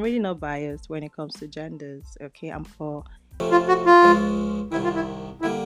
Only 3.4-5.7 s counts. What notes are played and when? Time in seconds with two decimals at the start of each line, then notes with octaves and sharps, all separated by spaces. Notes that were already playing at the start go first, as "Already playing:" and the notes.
Already playing: F2 C3 F3 A3 C#4
3.51 F4
3.68 F#4
3.86 F4
4.03 C#2 C#3 F3 G#3 C#4
4.72 C2 C3 D#3 E4
4.84 F4
4.95 E4
5.41 D3 G3 A#3 E4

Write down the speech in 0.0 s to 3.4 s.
really not biased when it comes to genders. Okay, I'm for